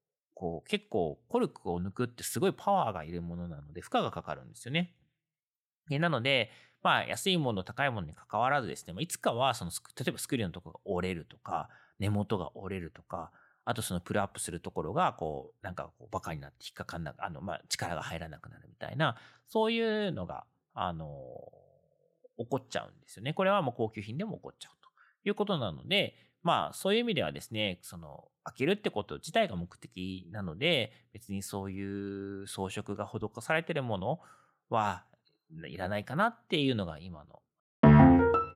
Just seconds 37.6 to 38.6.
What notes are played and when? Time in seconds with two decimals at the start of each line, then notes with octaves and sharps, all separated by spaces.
37.83 D2
37.99 F2
38.19 A#4
38.34 E6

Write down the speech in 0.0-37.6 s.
こう、結構コルクを抜くってすごいパワーがいるものなので、負荷がかかるんですよね。なので、まあ、安いもの、高いものに関わらずですね、いつかは、その、例えばスクリューのところが折れるとか、根元が折れるとか、あとそのプルアップするところが、こう、なんかこう、バカになって引っかかんなく、あの、まあ、力が入らなくなるみたいな、そういうのが、あの、起こっちゃうんですよね。これはもう高級品でも起こっちゃうということなので、まあ、そういう意味ではですね、その、開けるってこと自体が目的なので、別にそういう装飾が施されてるものは、いらないかなっていうのが今の